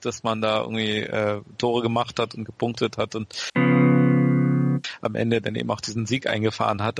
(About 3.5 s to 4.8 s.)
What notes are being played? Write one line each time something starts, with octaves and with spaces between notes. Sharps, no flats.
C#3 F3 B3